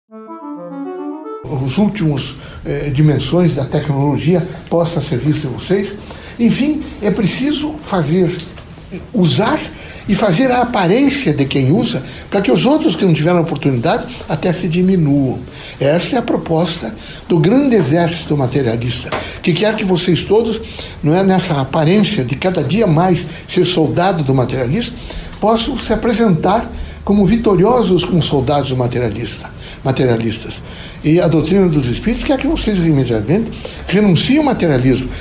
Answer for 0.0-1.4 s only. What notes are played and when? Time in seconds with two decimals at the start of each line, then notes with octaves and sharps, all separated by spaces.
0.11 A3
0.28 E4
0.42 D4
0.57 F3
0.70 C#4
0.85 F#4
0.98 D4
1.12 D#4
1.24 A4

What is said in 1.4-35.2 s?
os últimos eh, dimensões da tecnologia postas a serviço de vocês. Enfim, é preciso fazer, usar e fazer a aparência de quem usa, para que os outros que não tiveram oportunidade até se diminuam. Essa é a proposta do grande exército materialista, que quer que vocês todos, não é nessa aparência de cada dia mais ser soldado do materialista, possam se apresentar como vitoriosos como soldados do materialista, materialistas. E a doutrina dos espíritos quer que vocês imediatamente renunciem ao materialismo.